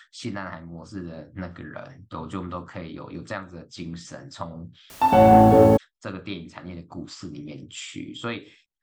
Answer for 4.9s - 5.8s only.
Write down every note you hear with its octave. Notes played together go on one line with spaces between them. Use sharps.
A5
A1 C#5 F#5
A1
A1 A4 C#5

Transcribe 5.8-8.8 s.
这个电影产业的故事里面去，所以。